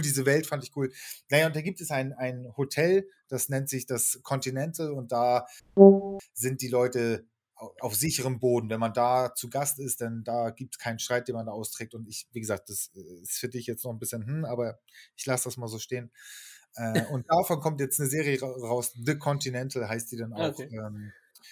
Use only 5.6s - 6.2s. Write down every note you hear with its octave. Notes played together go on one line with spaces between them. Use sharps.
G3